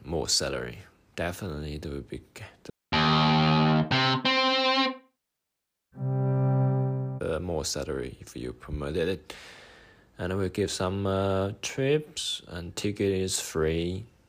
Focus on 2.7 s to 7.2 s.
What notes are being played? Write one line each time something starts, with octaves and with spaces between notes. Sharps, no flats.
D#2
C3
C4
C3 G3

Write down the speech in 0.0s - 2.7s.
more salary. Definitely, they will be get